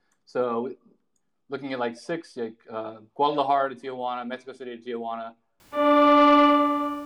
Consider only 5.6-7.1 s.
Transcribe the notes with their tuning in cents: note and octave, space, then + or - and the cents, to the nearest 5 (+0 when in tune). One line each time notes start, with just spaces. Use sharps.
D4 -25 D5 +0